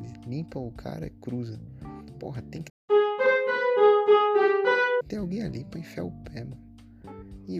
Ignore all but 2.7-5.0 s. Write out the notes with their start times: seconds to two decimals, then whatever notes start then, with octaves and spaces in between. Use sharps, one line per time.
2.90 G#4
3.19 C5
3.48 B4
3.77 G#4
4.07 G#4
4.36 G4
4.66 B4